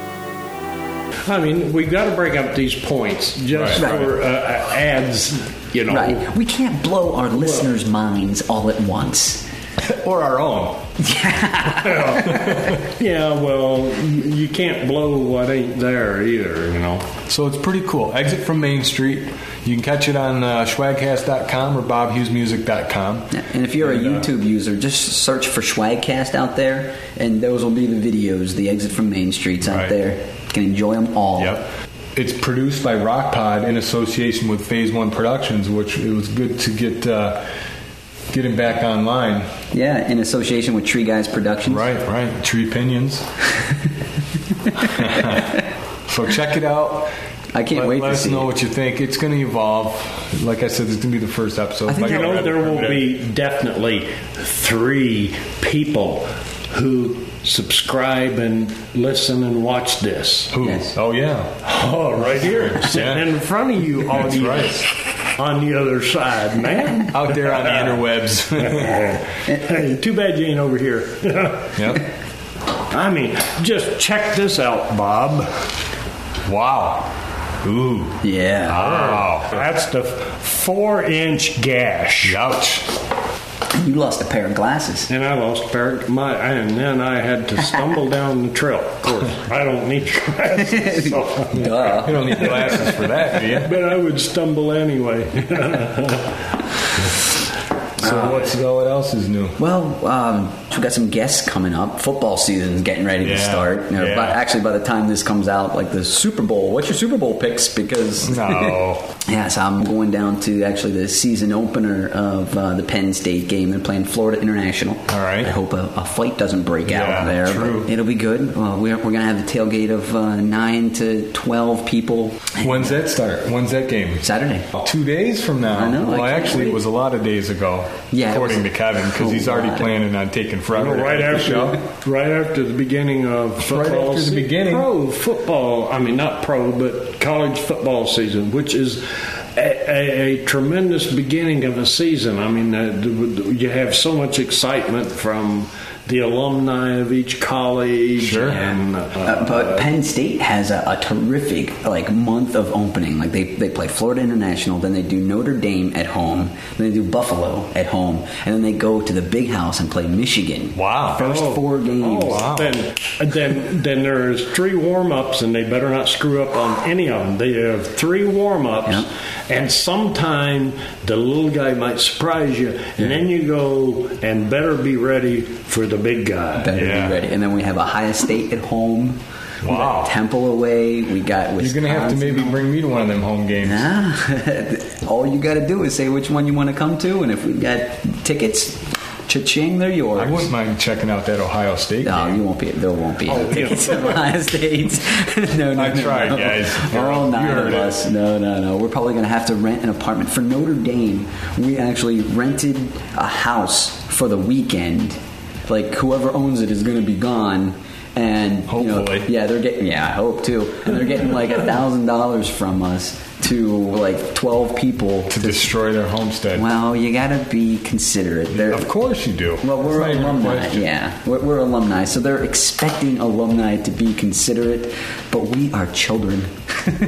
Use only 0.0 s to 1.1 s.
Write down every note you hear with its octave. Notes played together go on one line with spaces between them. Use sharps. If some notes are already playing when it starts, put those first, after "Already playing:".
Already playing: G2 D3 F3 F#4
E2 C3 E3 G4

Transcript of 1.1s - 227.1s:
I mean, we've got to break up these points just Right. for uh, uh, ads, you know. Right. We can't blow our listeners' minds all at once. or our own. Yeah, yeah, well, you you can't blow what ain't there either, you know. So it's pretty cool. Exit from Main Street. You can catch it on uh, schwagcast.com or bobhughesmusic.com. And if you're a And, uh, YouTube user, just search for Schwagcast out there, and those will be the videos, the exit from Main Streets out Right. there. You can enjoy them all. Yep. It's produced by Rock Pod in association with Phase One Productions, which it was good to get uh, get him back online. Yeah, in association with Tree Guys Productions. Right, right. Tree Pinions. so check it out. I can't let, wait let to us see know it. what you think. It's going to evolve. Like I said, it's going to be the first episode. I think You know, read- there will be definitely three people who subscribe and listen and watch this. Who? Yes. Oh yeah. Oh, right here, sitting in front of you, That's audience, on the other side, man. Out there on the interwebs. hey, too bad you ain't over here. yep. I mean, just check this out, Bob. Wow. Ooh. Yeah. Wow. That's the four-inch gash. Ouch. You lost a pair of glasses. And I lost a pair of my, and then I had to stumble down the trail. Of course, I don't need glasses, so- Duh. You don't need glasses for that, do you? but I would stumble anyway. So what's uh, what else is new? Well, um, we got some guests coming up. Football season's getting ready to start. You know, yeah. But actually, by the time this comes out, like the Super Bowl, what's your Super Bowl picks? Because No. Yes, I'm going down to actually the season opener of uh, the Penn State game. They're playing Florida International. All right. I hope a, a fight doesn't break Yeah, out there. true. It'll be good. Uh, we're we're going to have the tailgate of uh, 9 to 12 people. When's that start? When's that game? Saturday. Two days from now. I know, Well, can't actually, wait. it was a lot of days ago. Yeah, according was to Kevin, because he's already lot. planning on taking forever. to right after, show. right after the beginning of football. after the beginning. pro football. I mean, not pro, but college football season, which is a, a, a tremendous beginning of a season. I mean, uh, the- the- you have so much excitement from the alumni of each college. Sure. and uh, Uh, but Penn State has a, a terrific like month of opening. Like they, they play Florida International, then they do Notre Dame at home, then they do Buffalo at home, and then they go to the Big House and play Michigan. Wow. First Oh. four games. Oh, wow. Then, then, then there's three warm ups, and they better not screw up on any of them. They have three warm ups, Yep. and sometime the little guy might surprise you, and then you go and better be ready for the big guy. Better Yeah. be ready. And then we have Ohio State at home. We got Wow. Temple away. We got You're going to have to maybe bring me to one of them home games. Nah. All you got to do is say which one you want to come to, and if we got tickets, Cha-ching, they're yours. I wouldn't mind checking out that Ohio State No, game. you won't be. There won't be Oh, tickets yeah. Ohio State. no, no, I no, tried, no. guys. All nine heard of it. us. No, no, no. We're probably going to have to rent an apartment for Notre Dame. We actually rented a house for the weekend. Like whoever owns it is going to be gone. And you know, yeah, they're getting. Yeah, I hope too. And they're getting like a thousand dollars from us to like twelve people. to destroy their homestead. Well, you got to be considerate. They're, Of course you do. well, we're It's not even a alumni. Yeah, we're, we're alumni, so they're expecting alumni to be considerate, but we are children.